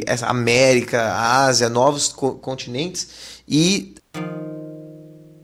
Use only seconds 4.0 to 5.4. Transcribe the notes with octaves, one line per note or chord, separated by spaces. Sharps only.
D#3 F3 F5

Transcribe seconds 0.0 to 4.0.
a América, Ásia, novos co continentes, e